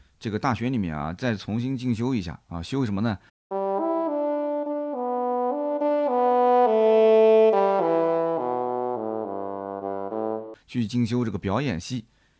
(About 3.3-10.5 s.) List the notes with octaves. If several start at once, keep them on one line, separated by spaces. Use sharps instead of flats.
G3
E4
D4
D4
B3
D4
D4
B3
A3
G3
E3
B2
A2
G2
G2
A2